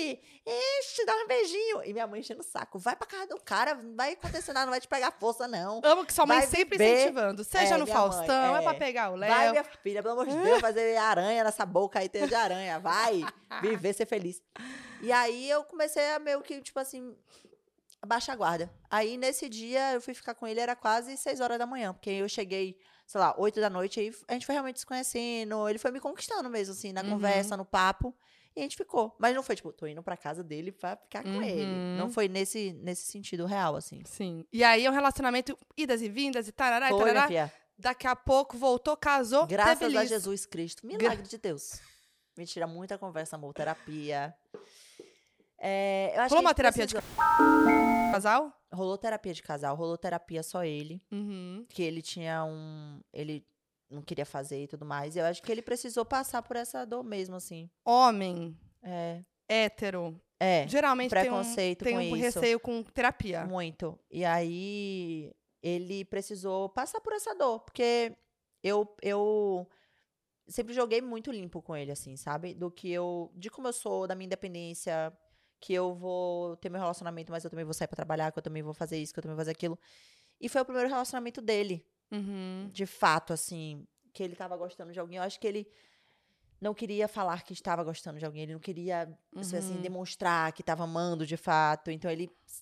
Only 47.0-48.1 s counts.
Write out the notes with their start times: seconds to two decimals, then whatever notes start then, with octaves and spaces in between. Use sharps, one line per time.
47.18 A5 A#5 D#6 E6 G6
47.39 C#4 D#4 A4 F6
47.65 A#3 F5 A5 C7 C#7